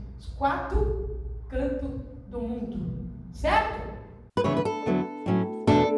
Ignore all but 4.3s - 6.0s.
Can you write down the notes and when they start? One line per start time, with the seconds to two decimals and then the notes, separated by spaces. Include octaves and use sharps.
4.37 B4
4.44 D2 C#3 E3 B3 E4 C#5
4.57 B4
4.65 A4
4.86 E2 D3 F#3 B3 E4
5.26 A2 F#3 C#4 E4
5.67 E2 B2 A3 D4 A4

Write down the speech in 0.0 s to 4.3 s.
Os quatro cantos do mundo. Certo?